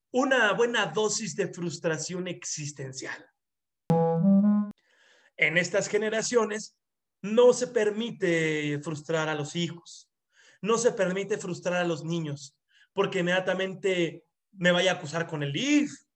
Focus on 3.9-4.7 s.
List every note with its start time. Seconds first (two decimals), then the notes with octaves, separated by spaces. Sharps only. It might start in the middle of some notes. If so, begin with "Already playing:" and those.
Already playing: E3
4.20 G3
4.42 G#3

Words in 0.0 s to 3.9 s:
una buena dosis de frustración existencial.